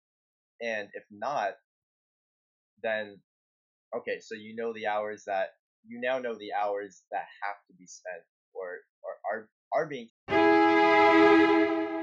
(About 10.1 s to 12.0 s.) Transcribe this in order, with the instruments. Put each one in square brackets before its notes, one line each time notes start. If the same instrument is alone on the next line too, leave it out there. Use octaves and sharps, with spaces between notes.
[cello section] E4 G#4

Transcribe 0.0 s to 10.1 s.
And if not, then okay, so you know the hours that you now know the hours that have to be spent or, or are are being